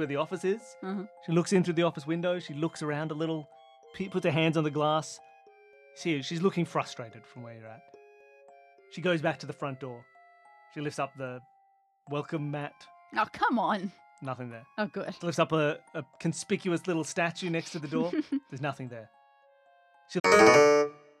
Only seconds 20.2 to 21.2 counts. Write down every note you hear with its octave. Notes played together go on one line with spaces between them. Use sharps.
F#2
G#3
A2
B2
D3